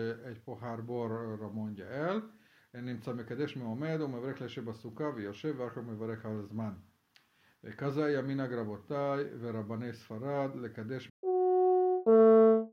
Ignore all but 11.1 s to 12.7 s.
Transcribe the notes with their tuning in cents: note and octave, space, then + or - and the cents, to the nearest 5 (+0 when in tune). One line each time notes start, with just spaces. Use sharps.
F#4 -15
A3 +20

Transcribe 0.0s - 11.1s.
egy pohár borra mondja el. נמצא מקדש מעומד ומברך לשב בסוכה ויושב ואחר מברך על הזמן. וכזה היה מנהג רבותיי ורבני ספרד לקדש